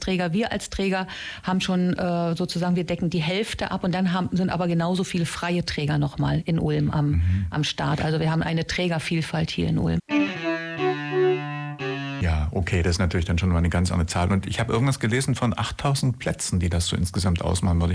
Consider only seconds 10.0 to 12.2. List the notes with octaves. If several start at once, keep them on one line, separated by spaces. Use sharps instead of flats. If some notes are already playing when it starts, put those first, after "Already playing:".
A3 D4
G3
F#3
E3
E4
D3 F#4
F#4
C#3 G4